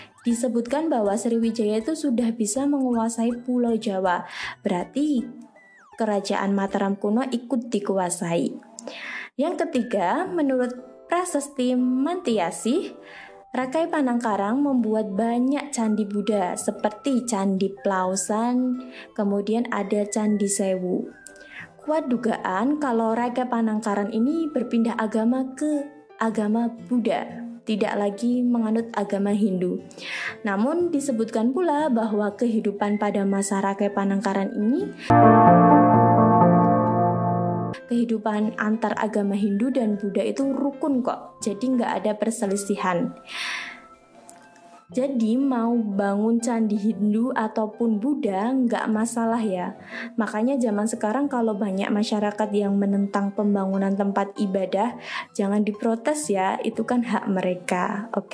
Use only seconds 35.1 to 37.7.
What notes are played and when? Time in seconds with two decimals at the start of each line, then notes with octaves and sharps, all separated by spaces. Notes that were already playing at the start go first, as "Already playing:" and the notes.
Already playing: A#2 D4
35.23 A3
35.46 F3
35.70 D4
35.93 A#2
36.17 A3
36.41 F3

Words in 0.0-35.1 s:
disebutkan bahwa Sriwijaya itu sudah bisa menguasai Pulau Jawa. Berarti kerajaan Mataram kuno ikut dikuasai. Yang ketiga, menurut Prasasti Mantiasi, Rakai Panangkarang membuat banyak candi Buddha seperti Candi Plausan, kemudian ada Candi Sewu. Kuat dugaan kalau Rakai Panangkaran ini berpindah agama ke agama Buddha tidak lagi menganut agama Hindu. Namun disebutkan pula bahwa kehidupan pada masa Rakai Panangkaran ini,